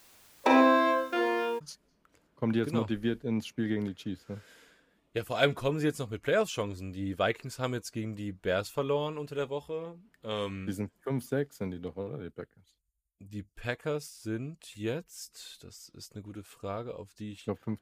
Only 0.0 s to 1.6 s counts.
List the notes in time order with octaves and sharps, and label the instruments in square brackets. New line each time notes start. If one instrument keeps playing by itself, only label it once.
[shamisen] C4 B4 [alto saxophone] E4 [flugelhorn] C5
[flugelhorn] A#3 [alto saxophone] F4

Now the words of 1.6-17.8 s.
jetzt, kommen die jetzt Genau. motiviert ins Spiel gegen die Chiefs. Ne? Ja, vor allem kommen sie jetzt noch mit Playoffs-Chancen. Die Vikings haben jetzt gegen die Bears verloren unter der Woche. Ähm, Die sind 5-6, sind die doch, oder? Die Packers. Die Packers sind jetzt, das ist eine gute Frage, auf die Ich ich, glaube 5